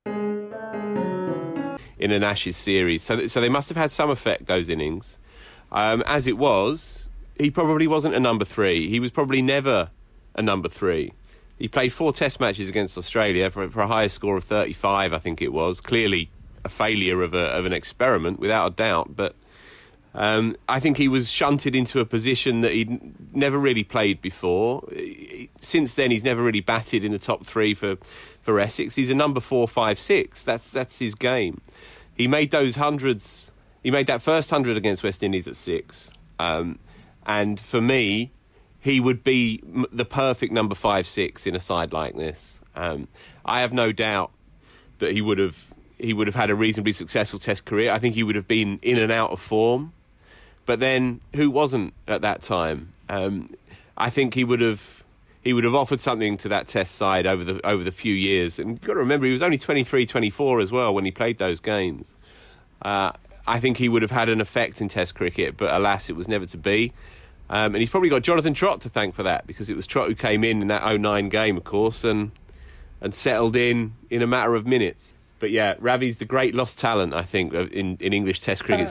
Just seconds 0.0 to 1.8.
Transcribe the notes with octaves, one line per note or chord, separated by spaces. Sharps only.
G#3
A3
G#3
F#3
E3
C#4